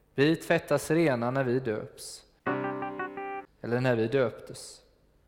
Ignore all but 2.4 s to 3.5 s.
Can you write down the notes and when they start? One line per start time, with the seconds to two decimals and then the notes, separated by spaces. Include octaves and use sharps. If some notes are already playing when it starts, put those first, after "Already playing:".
2.46 C3 G3 D4 F#4
2.64 G4
2.82 G4
2.99 F#4
3.17 G4